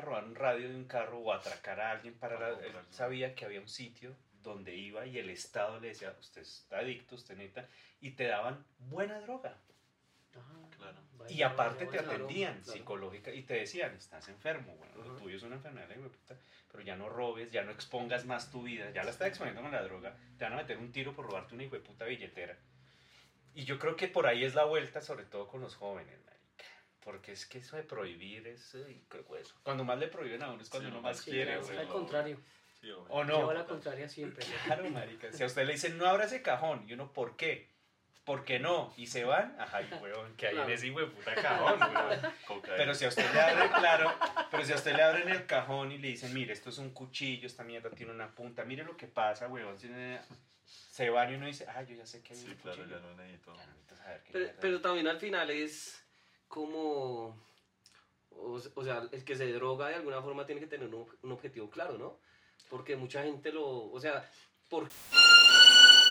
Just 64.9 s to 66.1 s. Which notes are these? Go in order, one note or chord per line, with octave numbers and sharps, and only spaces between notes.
F6
F#6